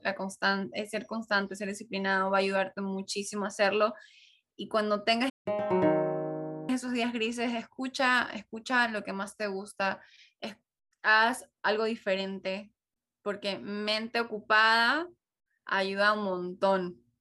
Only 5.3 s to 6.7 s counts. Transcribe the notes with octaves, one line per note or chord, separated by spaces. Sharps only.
G#3
C4
F#3
D#3